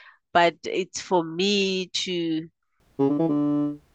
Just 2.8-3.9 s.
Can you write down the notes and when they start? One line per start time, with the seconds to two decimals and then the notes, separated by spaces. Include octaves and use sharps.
2.99 C#3
3.09 D3
3.19 E3
3.29 D3